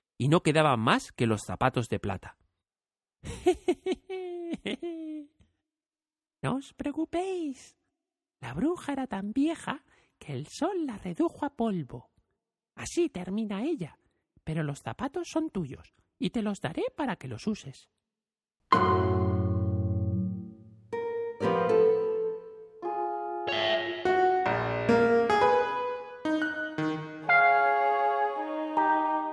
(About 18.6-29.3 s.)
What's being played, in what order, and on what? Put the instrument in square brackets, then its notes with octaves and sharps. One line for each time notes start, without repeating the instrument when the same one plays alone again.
[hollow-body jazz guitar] F#2 A2 F#3 B3 F#5 C6
[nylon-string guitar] A#4
F3 B3 G4 A#4 D5
A4
[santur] F4 G#4
[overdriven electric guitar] C#5 E5
[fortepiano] F#4
A#1
A#3
G#4
B4
[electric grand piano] D#4
F#6
D#3
[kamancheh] G#4 C#5 [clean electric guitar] F5
[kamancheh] D#4
[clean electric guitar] G4 [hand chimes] A#5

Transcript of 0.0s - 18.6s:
y no quedaban más que los zapatos de plata. no os preocupéis. La bruja era tan vieja que el sol la redujo a polvo. Así termina ella, pero los zapatos son tuyos, y te los daré para que los uses.